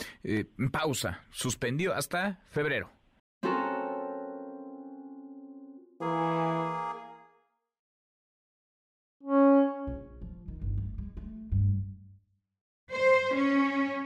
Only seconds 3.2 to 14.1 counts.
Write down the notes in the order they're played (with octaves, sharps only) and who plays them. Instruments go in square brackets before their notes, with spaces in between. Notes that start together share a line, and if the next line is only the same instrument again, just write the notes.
[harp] C4 C#4 F4 F#4 A4 A#4
[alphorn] E3 [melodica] A#3 G#4
[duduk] C#4
[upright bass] A#1
F3
D#3
G1
A3
G#3
A3
G2
[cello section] C5
C#4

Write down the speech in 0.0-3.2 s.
eh, pausa, suspendió hasta febrero.